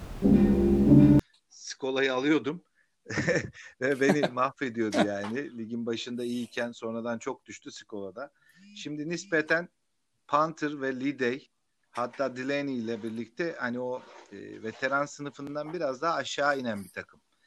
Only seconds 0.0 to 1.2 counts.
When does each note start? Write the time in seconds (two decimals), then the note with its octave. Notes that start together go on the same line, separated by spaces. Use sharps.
0.22 C#2 C#3 G3
0.86 C#2 C#3 G3 D4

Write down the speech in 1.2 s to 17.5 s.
Skola'yı alıyordum. Ve beni mahvediyordu yani. Ligin başında iyiyken sonradan çok düştü Skola'da. Şimdi nispeten Panther ve Lidey hatta Delaney ile birlikte hani o e, veteran sınıfından biraz daha aşağı inen bir takım.